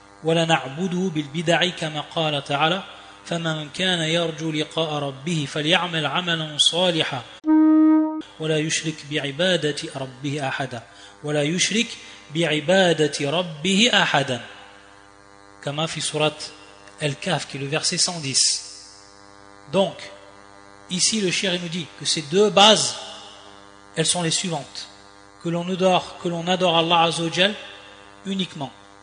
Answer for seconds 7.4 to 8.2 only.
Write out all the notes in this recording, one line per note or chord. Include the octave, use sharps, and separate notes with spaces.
D#4